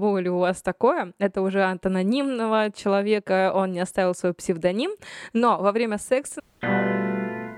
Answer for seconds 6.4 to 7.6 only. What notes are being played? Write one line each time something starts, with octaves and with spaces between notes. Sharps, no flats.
B2 G3 A3 F4 B4